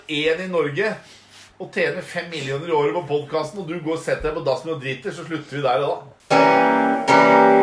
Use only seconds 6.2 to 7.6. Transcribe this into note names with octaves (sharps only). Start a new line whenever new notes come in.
E3 G3 A#3 C#4
E3 G3 A#3 C#4